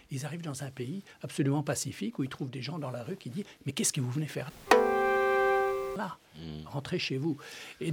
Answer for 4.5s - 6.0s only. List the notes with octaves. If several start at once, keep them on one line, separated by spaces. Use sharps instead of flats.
A3 B3 G4 C5 G5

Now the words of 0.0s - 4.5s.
Ils arrivent dans un pays absolument pacifique où ils trouvent des gens dans la rue qui disent Mais qu'est-ce que vous venez faire